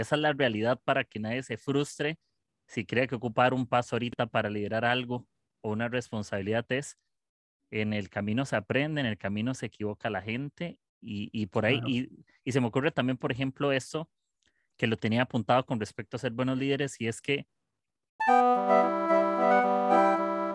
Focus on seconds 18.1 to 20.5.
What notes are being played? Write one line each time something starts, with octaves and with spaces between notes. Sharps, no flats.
A5
B3 G5
G3
E5
E4
G3 E5
B3 E5
F#5
G3
E4 G5
G3